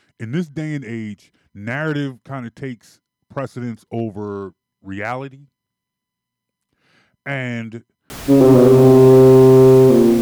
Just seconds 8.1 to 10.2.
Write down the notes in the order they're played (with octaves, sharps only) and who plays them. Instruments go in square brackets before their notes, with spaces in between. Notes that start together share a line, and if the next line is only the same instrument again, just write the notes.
[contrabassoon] C#3
C3
B2
C3
A#2